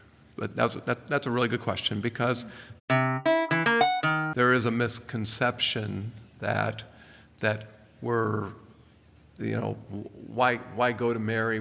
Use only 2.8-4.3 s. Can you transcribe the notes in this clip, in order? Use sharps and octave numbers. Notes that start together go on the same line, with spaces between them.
C3
E4
E3
A#3
F#5
D#3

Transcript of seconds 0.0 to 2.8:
but that's, that, that's a really good question because mm-hmm.